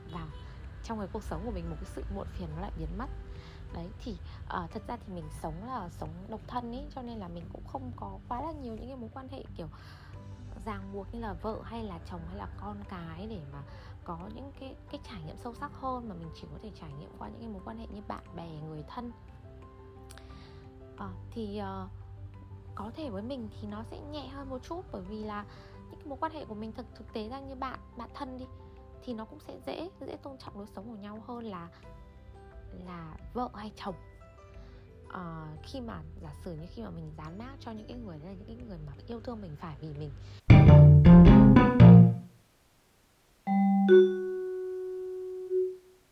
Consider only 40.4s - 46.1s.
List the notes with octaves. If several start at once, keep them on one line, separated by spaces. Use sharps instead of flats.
G#2 D3 D#3 G3
F2 D3
D#1 F3
G1 C3 D#3 G#3
B3
A#2 F3
G3
F#4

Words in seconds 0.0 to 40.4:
Và trong cái cuộc sống của mình một cái sự muộn phiền nó lại biến mất. Đấy thì uh, thật ra thì mình sống là sống độc thân ấy cho nên là mình cũng không có quá là nhiều những cái mối quan hệ kiểu ràng buộc như là vợ hay là chồng hay là con cái để mà có những cái cái trải nghiệm sâu sắc hơn mà mình chỉ có thể trải nghiệm qua những cái mối quan hệ như bạn bè người thân. À, thì uh, có thể với mình thì nó sẽ nhẹ hơn một chút bởi vì là những cái mối quan hệ của mình thực thực tế ra như bạn bạn thân đi thì nó cũng sẽ dễ dễ tôn trọng lối sống của nhau hơn là là vợ hay chồng. À, khi mà giả sử như khi mà mình dán mác cho những cái người là những cái người mà yêu thương mình phải vì mình